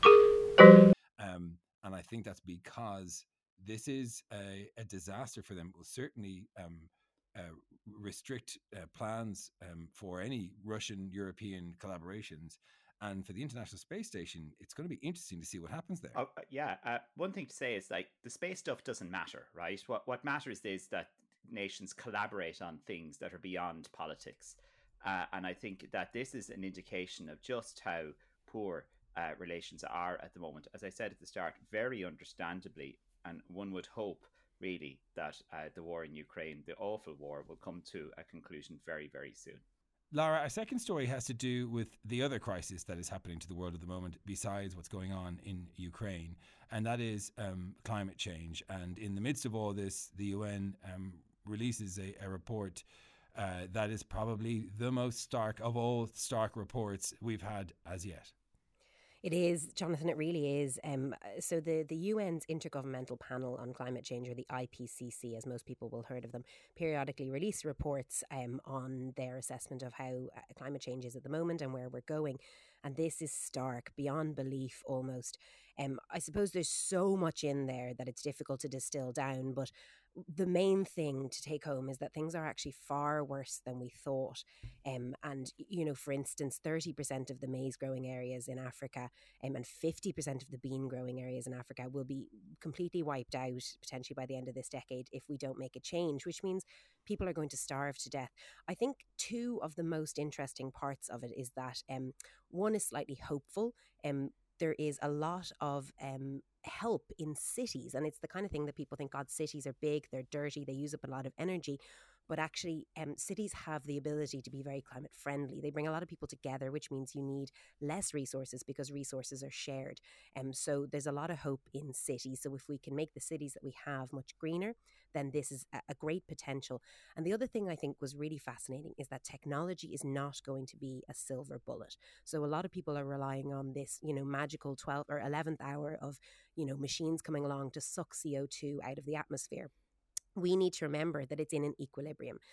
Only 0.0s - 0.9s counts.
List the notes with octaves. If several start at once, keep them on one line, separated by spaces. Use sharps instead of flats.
G#4 A#4 C#6 D6
F3 G3 F#4 G4 B4 C5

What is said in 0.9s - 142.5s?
Um, and I think that's because this is a, a disaster for them. It will certainly. Um, uh, restrict uh, plans um, for any Russian European collaborations. And for the International Space Station, it's going to be interesting to see what happens there. Oh, uh, yeah. Uh, one thing to say is like the space stuff doesn't matter, right? What what matters is that nations collaborate on things that are beyond politics. Uh, and I think that this is an indication of just how poor uh, relations are at the moment. As I said at the start, very understandably, and one would hope really that uh, the war in Ukraine, the awful war, will come to a conclusion very, very soon. Lara, our second story has to do with the other crisis that is happening to the world at the moment, besides what's going on in Ukraine, and that is um, climate change. And in the midst of all this, the UN um, releases a, a report uh, that is probably the most stark of all stark reports we've had as yet. It is, Jonathan, it really is. Um, so, the, the UN's Intergovernmental Panel on Climate Change, or the IPCC, as most people will have heard of them, periodically release reports um, on their assessment of how uh, climate change is at the moment and where we're going. And this is stark, beyond belief almost. Um, I suppose there's so much in there that it's difficult to distill down, but the main thing to take home is that things are actually far worse than we thought. Um, and, you know, for instance, 30% of the maize growing areas in Africa um, and 50% of the bean growing areas in Africa will be completely wiped out potentially by the end of this decade if we don't make a change, which means people are going to starve to death. I think two of the most interesting parts of it is that um, one is slightly hopeful. Um, there is a lot of um, help in cities. And it's the kind of thing that people think, God, cities are big, they're dirty, they use up a lot of energy. But actually, um, cities have the ability to be very climate friendly. They bring a lot of people together, which means you need less resources because resources are shared. Um, so there's a lot of hope in cities. So if we can make the cities that we have much greener, then this is a, a great potential. And the other thing I think was really fascinating is that technology is not going to be a silver bullet. So a lot of people are relying on this, you know, magical 12th or 11th hour of you know, machines coming along to suck CO2 out of the atmosphere we need to remember that it's in an equilibrium.